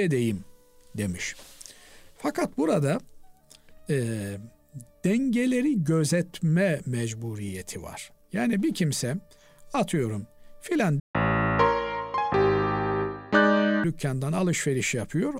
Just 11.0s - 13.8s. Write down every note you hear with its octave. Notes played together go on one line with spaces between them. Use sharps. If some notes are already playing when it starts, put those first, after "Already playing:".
A1
A#4 C#5 C6
G#5 C6
G#1 G4
G#3 D#4 D5 F#6 G6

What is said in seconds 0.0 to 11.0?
edeyim demiş. Fakat burada e, dengeleri gözetme mecburiyeti var. Yani bir kimse atıyorum filan